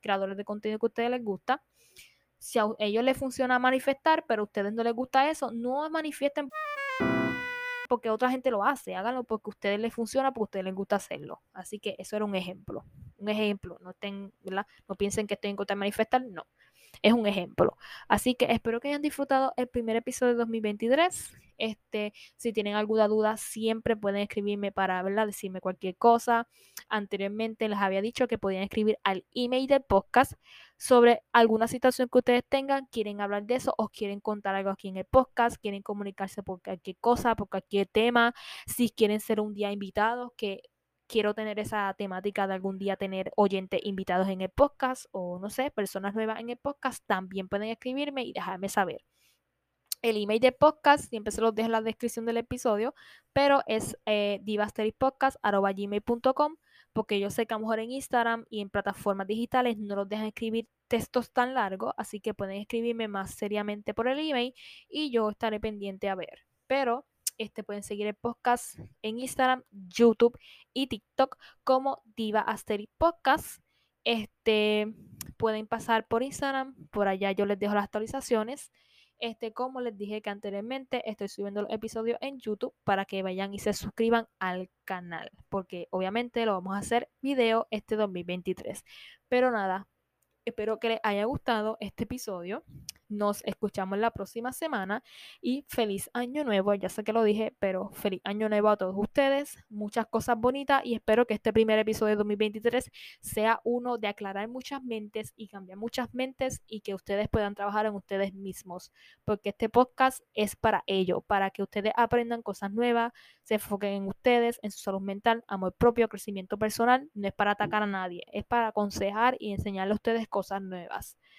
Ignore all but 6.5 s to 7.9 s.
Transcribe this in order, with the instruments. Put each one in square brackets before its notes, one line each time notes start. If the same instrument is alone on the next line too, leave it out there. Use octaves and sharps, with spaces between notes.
[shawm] D#5
D5
C#5
C5
[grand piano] C2 A#2 G3 C4 E4 [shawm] B4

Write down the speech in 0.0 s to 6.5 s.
creadores de contenido que a ustedes les gusta, si a ellos les funciona manifestar, pero a ustedes no les gusta eso, no manifiesten